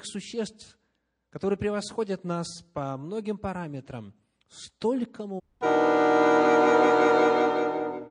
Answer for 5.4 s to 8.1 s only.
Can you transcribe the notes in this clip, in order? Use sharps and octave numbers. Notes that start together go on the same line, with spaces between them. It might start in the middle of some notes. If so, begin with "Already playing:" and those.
B2 E3 B3 D4 D#4 A#4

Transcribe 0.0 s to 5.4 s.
существ, которые превосходят нас по многим параметрам, столькому